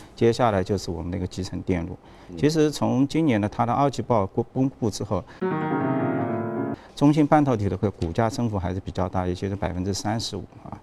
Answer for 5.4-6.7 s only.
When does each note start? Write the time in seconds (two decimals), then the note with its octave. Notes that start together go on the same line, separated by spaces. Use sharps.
5.41 F#3
5.51 D#3
5.61 D#3
5.70 C#3
5.80 C3
5.99 A#2
6.18 A#2
6.27 A2
6.37 A#2
6.57 C#3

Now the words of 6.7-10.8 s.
中芯半导体的个股价增幅还是比较大，也就是百分之三十五啊。